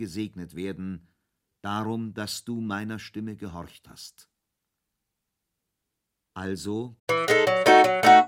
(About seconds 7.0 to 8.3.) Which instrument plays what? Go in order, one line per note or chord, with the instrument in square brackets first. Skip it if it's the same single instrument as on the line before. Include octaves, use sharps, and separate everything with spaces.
[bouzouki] E3
G#3 D#4 A4
F#3
A3 D#4 F#4
F#3
A3 D#4 F#4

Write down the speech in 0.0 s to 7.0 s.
gesegnet werden, darum, dass du meiner Stimme gehorcht hast. Also